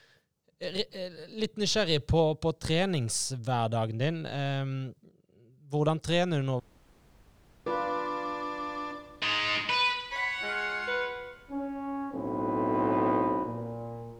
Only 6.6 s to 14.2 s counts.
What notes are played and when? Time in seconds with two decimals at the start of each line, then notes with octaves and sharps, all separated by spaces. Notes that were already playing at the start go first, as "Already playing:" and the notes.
7.66 D4 F4 B4
9.22 G#2 G#3
9.70 B4
10.11 C#5 F#5 B5
10.42 G#3 F4
10.88 B4
11.51 C#4
12.12 B1 A2 B3 C4 B4
13.45 A#2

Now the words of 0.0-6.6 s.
litt nysgjerrig på, på treningshverdagen din. Um, hvordan trener du nå?